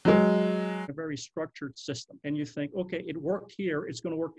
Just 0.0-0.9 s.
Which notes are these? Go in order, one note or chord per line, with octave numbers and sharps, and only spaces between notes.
F#3 G#3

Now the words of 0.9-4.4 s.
a very structured system, and you think, okay, it worked here, it's going to work